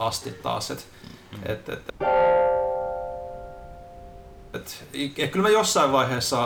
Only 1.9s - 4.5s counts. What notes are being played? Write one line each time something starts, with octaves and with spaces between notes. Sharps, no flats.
G4 C5 D5 F5 G5 A5